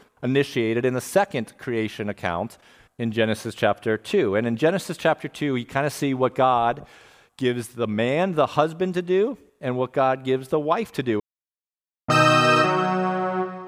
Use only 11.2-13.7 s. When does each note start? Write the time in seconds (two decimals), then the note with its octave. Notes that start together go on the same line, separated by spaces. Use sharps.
12.08 B2 D#3 D#5 E6 G6 E7
12.64 F#3